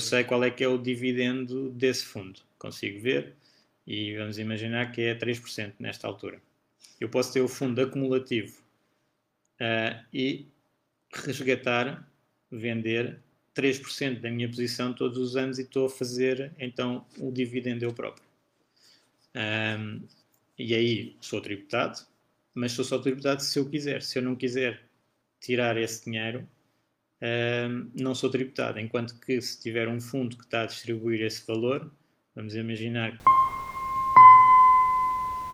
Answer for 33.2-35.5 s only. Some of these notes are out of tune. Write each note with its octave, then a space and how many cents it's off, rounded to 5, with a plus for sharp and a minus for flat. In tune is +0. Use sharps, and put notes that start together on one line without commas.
C6 +20
C6 -45